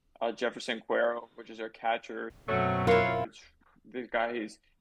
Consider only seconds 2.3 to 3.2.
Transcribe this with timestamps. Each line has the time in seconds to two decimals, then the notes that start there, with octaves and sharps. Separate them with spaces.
2.47 F#2 B2 F#3 A3 C4
2.87 E4 F4 A#4 B4 C#5 F5